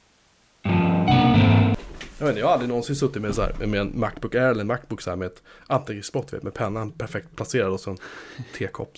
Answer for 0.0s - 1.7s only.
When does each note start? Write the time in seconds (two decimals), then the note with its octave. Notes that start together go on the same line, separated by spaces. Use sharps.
0.65 G2 F3
1.08 B1 C3 A#3 D4 F#5
1.34 G#2 E3 A3 A#3 C4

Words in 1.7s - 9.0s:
Jag, vet inte, jag har aldrig någonsin suttit med, så här, med en Macbook Air eller en Macbook så här med ett anteckningsspott vet, med pennan perfekt placerad och så en tekopp.